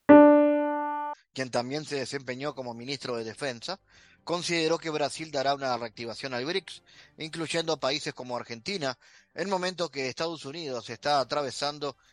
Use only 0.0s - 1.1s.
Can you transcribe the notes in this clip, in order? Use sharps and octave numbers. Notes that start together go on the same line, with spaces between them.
D4